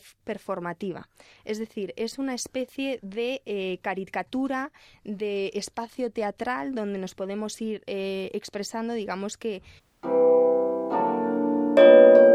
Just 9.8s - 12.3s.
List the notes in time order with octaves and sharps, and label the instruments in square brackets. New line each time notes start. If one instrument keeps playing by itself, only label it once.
[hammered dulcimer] C3 E3 G3
D3 F#3 A#3 D4
[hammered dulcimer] A#2 G3 B3 [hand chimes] C#5 D#5
[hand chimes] C#5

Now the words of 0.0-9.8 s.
performativa. Es decir, es una especie de eh, caricatura, de espacio teatral donde nos podemos ir eh, expresando, digamos que